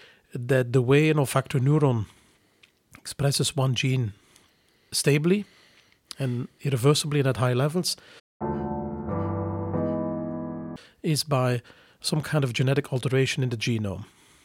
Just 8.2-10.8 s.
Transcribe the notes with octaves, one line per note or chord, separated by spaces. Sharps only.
E1 D2 D3 F3 A3
G1 G2 E3
E3 G#3 B3 D#4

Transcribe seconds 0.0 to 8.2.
that the way an olfactory neuron expresses one gene stably and irreversibly and at high levels